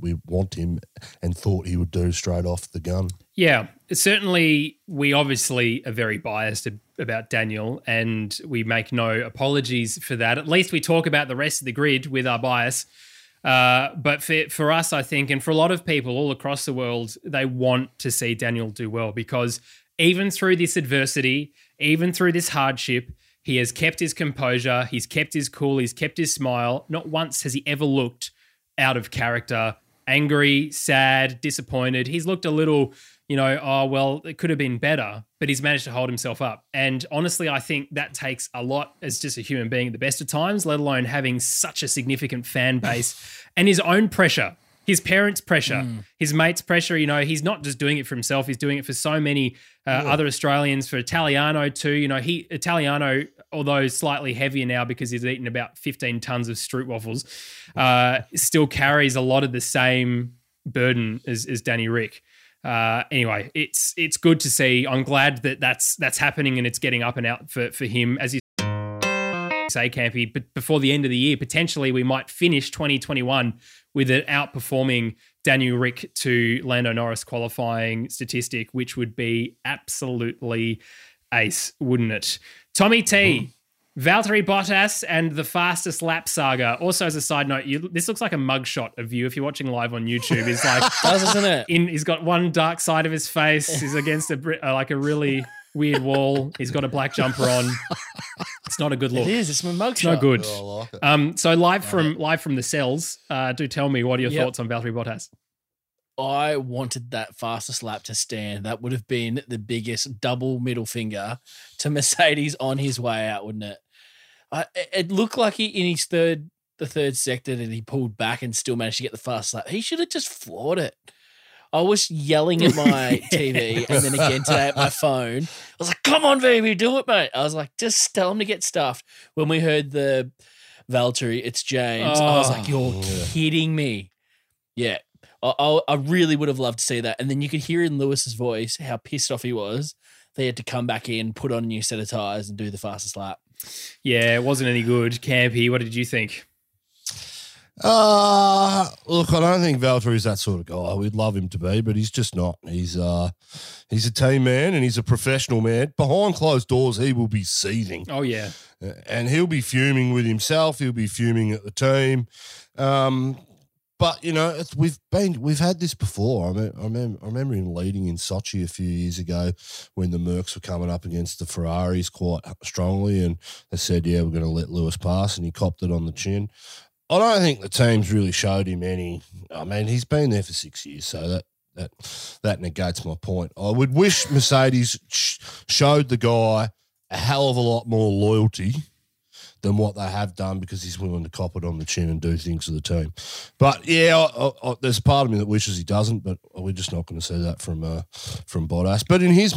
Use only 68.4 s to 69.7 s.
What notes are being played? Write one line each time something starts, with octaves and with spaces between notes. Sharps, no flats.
G#2
G3 C5
F3
D#4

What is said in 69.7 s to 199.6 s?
say, Campy. But before the end of the year, potentially we might finish 2021 with it outperforming Daniel Rick to Lando Norris qualifying statistic, which would be absolutely ace, wouldn't it? Tommy T. Mm. Valtteri Bottas and the fastest lap saga. Also, as a side note, you, this looks like a mugshot of you if you're watching live on YouTube. He's like, does isn't it? In, he's got one dark side of his face. He's against a uh, like a really weird wall. He's got a black jumper on. It's not a good look. It is. It's my mugshot. It's not good. Oh, like um, so live from live from the cells. Uh, do tell me what are your yep. thoughts on Valtteri Bottas? I wanted that fastest lap to stand. That would have been the biggest double middle finger to Mercedes on his way out, wouldn't it? I, it looked like he in his third the third sector that he pulled back and still managed to get the fast lap. He should have just floored it. I was yelling at my TV and then again today at my phone. I was like, come on, baby, do it, mate. I was like, just tell him to get stuffed. When we heard the Valtteri, it's James, oh, I was like, you're oh. yeah. kidding me. Yeah. I, I really would have loved to see that. And then you could hear in Lewis's voice how pissed off he was. They had to come back in, put on a new set of tires, and do the fastest lap. Yeah, it wasn't any good. Campy, what did you think? Uh look, I don't think Valtteri's that sort of guy. We'd love him to be, but he's just not. He's uh he's a team man and he's a professional man. Behind closed doors, he will be seething. Oh yeah. And he'll be fuming with himself, he'll be fuming at the team. Um but you know, we've been we've had this before. I, mean, I remember I remember him leading in Sochi a few years ago when the Mercs were coming up against the Ferraris quite strongly, and they said, "Yeah, we're going to let Lewis pass," and he copped it on the chin. I don't think the team's really showed him any. I mean, he's been there for six years, so that that that negates my point. I would wish Mercedes sh- showed the guy a hell of a lot more loyalty than what they have done because he's willing to cop it on the chin and do things for the team. But yeah, I, I, there's a part of me that wishes he doesn't, but we're just not going to see that from uh, from Bottas. But in his